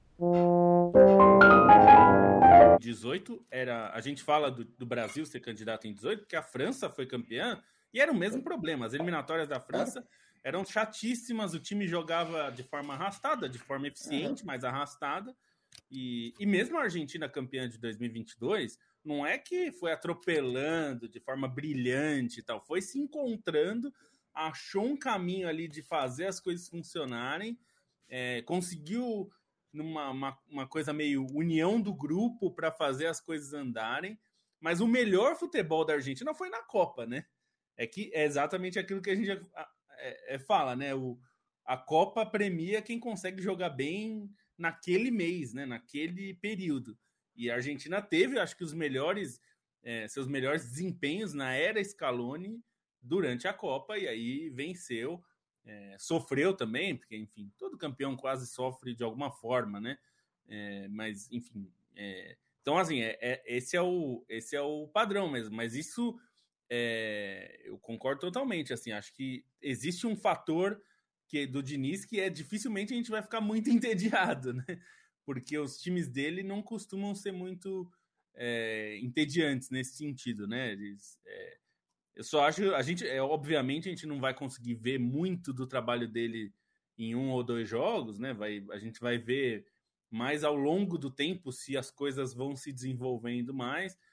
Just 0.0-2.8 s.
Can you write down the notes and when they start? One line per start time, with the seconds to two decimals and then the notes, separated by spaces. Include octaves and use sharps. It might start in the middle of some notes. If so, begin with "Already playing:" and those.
0.21 F3
0.95 G3 C5
1.20 C6
1.41 F6
1.50 D#6
1.69 G#2 G#5
1.78 G5
1.87 G#5
1.96 B5
2.05 G2
2.42 F2 G5
2.51 F5
2.60 D5